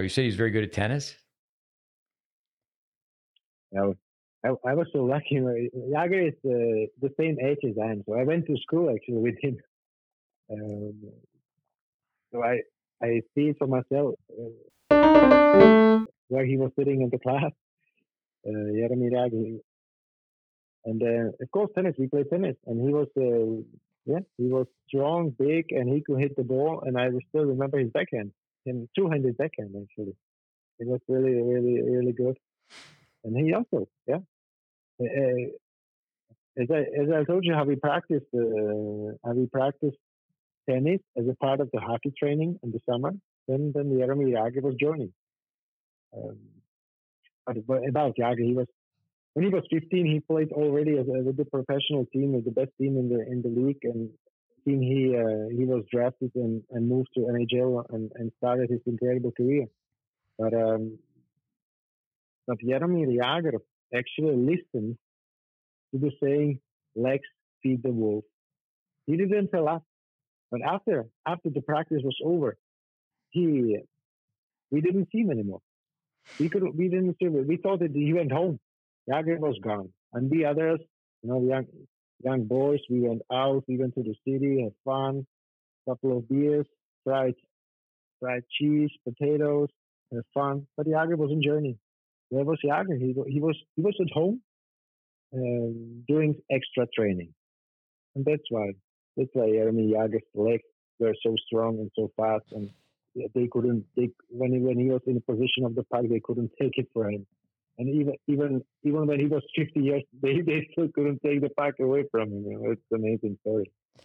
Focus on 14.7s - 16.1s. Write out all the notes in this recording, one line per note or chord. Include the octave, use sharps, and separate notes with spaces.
D4
D#4
D4
C4
D4
G3
A3